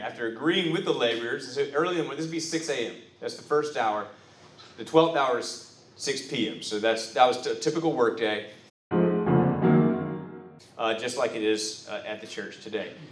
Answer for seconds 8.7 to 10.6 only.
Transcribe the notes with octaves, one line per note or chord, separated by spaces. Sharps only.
G#2 F3 A3
F#1 F2 D3 F3
F#2 D#3 F#3 A#3